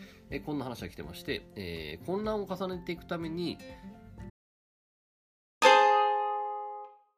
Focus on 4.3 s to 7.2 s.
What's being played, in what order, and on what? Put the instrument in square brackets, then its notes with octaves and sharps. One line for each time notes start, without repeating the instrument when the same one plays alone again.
[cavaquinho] G#4 C5 A5 D#6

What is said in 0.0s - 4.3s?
えー、こんな話が来てまして、えー、混乱を重ねていくために